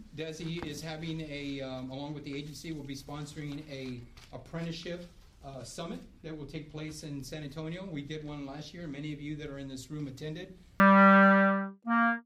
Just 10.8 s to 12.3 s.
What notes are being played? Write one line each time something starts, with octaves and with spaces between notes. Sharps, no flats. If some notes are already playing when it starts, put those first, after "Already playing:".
Already playing: G3
A#3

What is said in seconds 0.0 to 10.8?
Desi is having a, um, along with the agency, will be sponsoring a apprenticeship uh, summit that will take place in San Antonio. We did one last year. Many of you that are in this room attended.